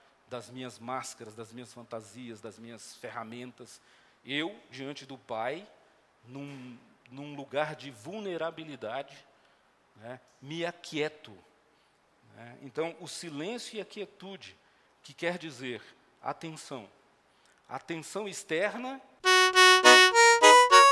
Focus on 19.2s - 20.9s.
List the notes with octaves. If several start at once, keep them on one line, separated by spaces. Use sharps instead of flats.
F#4
F#4
B3 D#4 F#4
A#4
D#4 G#4 B4
F#4 A#4 C#5